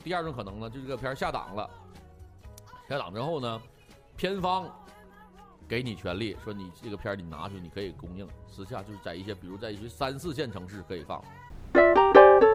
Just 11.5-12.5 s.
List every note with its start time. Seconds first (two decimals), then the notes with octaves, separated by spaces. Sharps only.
11.75 F4 D5 E5
11.95 G4 A#5
12.14 G4 C5 D5 G#5
12.41 A4 C#5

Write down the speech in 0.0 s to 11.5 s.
第二种可能呢，就是这个片儿下档了，下档之后呢，片方给你权利，说你这个片儿你拿去，你可以供应，私下就是在一些，比如在一些三四线城市可以放。